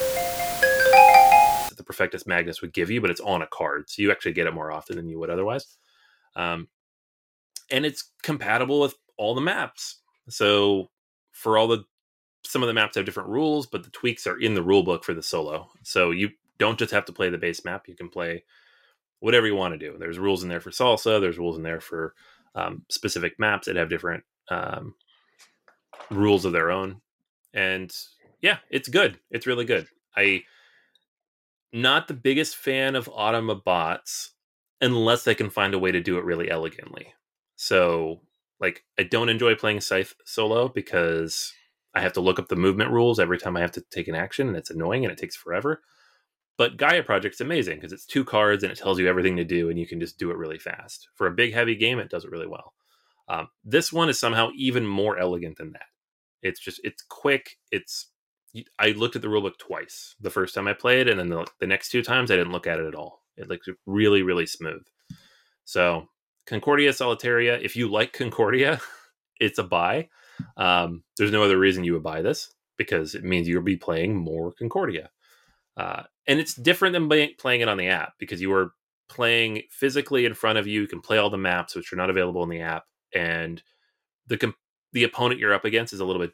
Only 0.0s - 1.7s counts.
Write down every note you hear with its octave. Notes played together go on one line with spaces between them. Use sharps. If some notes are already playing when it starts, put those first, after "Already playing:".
Already playing: C5
F5
F5
C5 G#6
G6
C5
G5
G#5
F5
G5
F5 G#5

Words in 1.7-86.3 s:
that the Prefectus Magnus would give you, but it's on a card, so you actually get it more often than you would otherwise. Um, and it's compatible with all the maps. So for all the some of the maps have different rules, but the tweaks are in the rule book for the solo. So you don't just have to play the base map; you can play whatever you want to do. There's rules in there for salsa. There's rules in there for um, specific maps that have different um, rules of their own. And yeah, it's good. It's really good. I not the biggest fan of Automa bots unless they can find a way to do it really elegantly. So, like, I don't enjoy playing Scythe solo because I have to look up the movement rules every time I have to take an action, and it's annoying and it takes forever. But Gaia Project's amazing because it's two cards and it tells you everything to do, and you can just do it really fast. For a big, heavy game, it does it really well. Um, this one is somehow even more elegant than that. It's just it's quick. It's I looked at the rulebook twice. The first time I played, and then the, the next two times I didn't look at it at all. It looks really, really smooth. So Concordia Solitaria, if you like Concordia, it's a buy. Um, there's no other reason you would buy this because it means you'll be playing more Concordia. Uh, and it's different than playing it on the app because you are playing physically in front of you. You can play all the maps, which are not available in the app, and the the opponent you're up against is a little bit